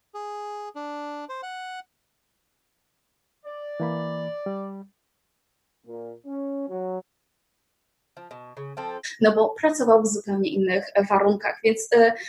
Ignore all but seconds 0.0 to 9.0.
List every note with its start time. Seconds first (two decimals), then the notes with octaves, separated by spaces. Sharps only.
0.14 G#4
0.76 D4
1.29 C5
1.43 F#5
3.45 D5
3.80 E3 A#3 B5
4.46 G3
5.87 A#2
6.26 C#4
6.69 F#3
8.17 F3
8.31 B2
8.57 C#3
8.77 F3 C4 A4